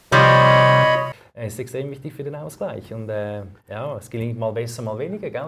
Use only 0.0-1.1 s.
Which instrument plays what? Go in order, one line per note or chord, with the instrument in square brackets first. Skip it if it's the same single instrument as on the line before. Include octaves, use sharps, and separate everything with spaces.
[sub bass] C3 [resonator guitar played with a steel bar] D#3 F3 G3 [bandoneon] C#5 D#5 B5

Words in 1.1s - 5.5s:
Es ist extrem wichtig für den Ausgleich. Und äh, ja, es gelingt mal besser, mal weniger, gell?